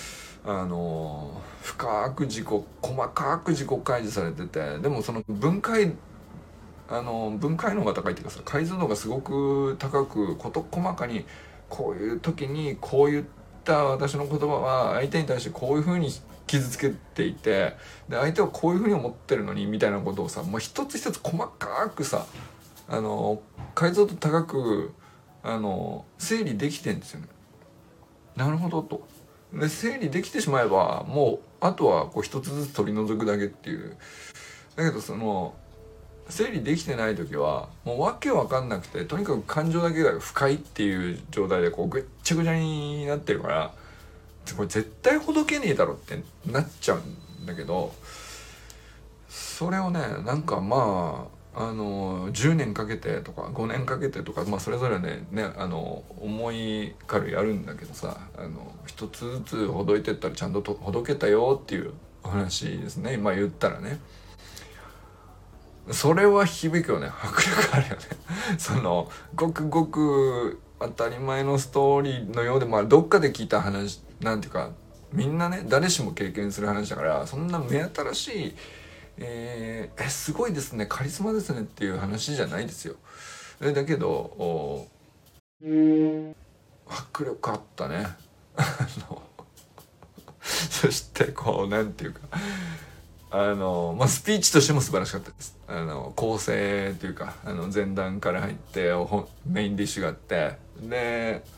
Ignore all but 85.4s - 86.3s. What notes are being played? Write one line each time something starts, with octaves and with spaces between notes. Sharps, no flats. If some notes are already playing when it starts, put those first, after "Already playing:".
D#3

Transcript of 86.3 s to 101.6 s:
迫力あったね。そしてこうなんていうかあの、まあ、スピーチとしても素晴らしかったです。あの、構成というか、あの、前段から入って、メインディッシュがあって、で、